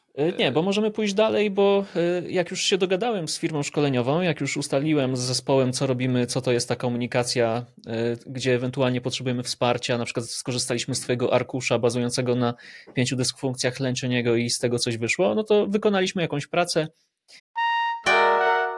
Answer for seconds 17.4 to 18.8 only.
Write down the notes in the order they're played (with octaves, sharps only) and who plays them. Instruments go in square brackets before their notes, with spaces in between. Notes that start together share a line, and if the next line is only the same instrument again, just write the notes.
[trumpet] A#5
[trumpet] G#3 [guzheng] F#4 D5 G5 [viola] A#4 E5
[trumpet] F#5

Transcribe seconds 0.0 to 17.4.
E, nie, bo możemy pójść dalej, bo e, jak już się dogadałem z firmą szkoleniową, jak już ustaliłem z zespołem, co robimy, co to jest ta komunikacja, gdzie ewentualnie potrzebujemy wsparcia, na przykład skorzystaliśmy z Twojego arkusza bazującego na pięciu dysfunkcjach Lęczeniego i z tego coś wyszło, no to wykonaliśmy jakąś pracę.